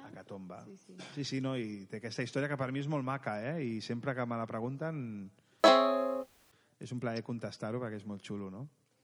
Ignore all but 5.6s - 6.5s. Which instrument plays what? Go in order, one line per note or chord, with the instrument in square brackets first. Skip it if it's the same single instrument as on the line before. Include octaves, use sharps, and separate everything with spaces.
[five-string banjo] C4 E4 G#4 C#5 E5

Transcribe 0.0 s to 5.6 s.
Hecatomba. Sí, sí. Sí, sí, no, i té aquesta història que per mi és molt maca, eh? I sempre que me la pregunten